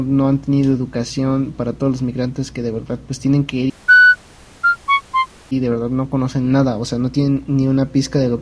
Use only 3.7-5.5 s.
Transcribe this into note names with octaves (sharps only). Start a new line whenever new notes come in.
F#6
F6
C#6
C6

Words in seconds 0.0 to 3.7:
no han tenido educación, para todos los migrantes que de verdad pues tienen que ir